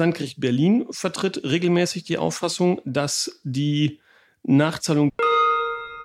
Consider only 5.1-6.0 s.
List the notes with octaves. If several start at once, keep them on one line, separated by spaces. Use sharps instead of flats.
A#4 D#6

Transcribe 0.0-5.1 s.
Landgericht Berlin vertritt regelmäßig die Auffassung, dass die Nachzahlung